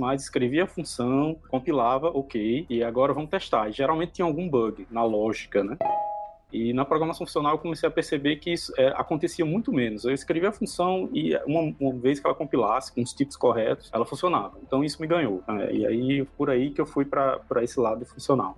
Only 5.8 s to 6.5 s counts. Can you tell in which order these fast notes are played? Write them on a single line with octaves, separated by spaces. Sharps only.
E5 G#5 D#5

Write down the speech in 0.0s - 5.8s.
escrevia a função, compilava, ok, e agora vamos testar. E geralmente tinha algum bug na lógica, né?